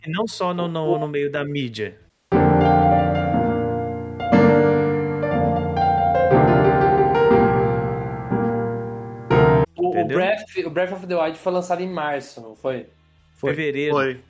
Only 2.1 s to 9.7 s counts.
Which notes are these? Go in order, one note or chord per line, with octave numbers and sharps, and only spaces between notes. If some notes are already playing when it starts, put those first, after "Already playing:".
F2 D3 A#3 D4 G4
F5
G5
F5
D5
F5
F5
A#2 A#3 D4
F5
G2 D3 A#3 D4 D5
D5
F2 D3 A#3 F5
F5
G5
F5
F5
C5
D2 C3 F3 A#3 D4 G4
F4
G4
G4
G4
A#4
C2 A#2 F3 A#3 G4
A#2 G3 A#3
D2 C3 F3 A#4